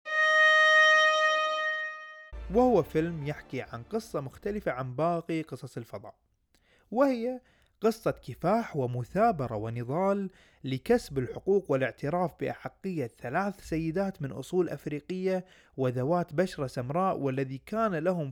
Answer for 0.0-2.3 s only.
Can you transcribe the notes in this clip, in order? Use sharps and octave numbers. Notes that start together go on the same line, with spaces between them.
D#5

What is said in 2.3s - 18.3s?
وهو فيلم يحكي عن قصة مختلفة عن باقي قصص الفضاء وهي قصة كفاح ومثابرة ونضال لكسب الحقوق والاعتراف بأحقية ثلاث سيدات من أصول أفريقية وذوات بشرة سمراء والذي كان لهم